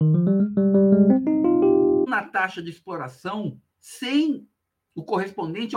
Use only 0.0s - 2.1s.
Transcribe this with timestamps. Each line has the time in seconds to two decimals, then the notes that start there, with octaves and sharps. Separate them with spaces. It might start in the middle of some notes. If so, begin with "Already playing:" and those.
0.01 D#3
0.14 F3
0.27 G3
0.40 G#3
0.57 G3
0.74 G3
0.92 G#3
1.10 C4
1.27 D#4
1.44 F4
1.62 G4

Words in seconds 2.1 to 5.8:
na taxa de exploração sem o correspondente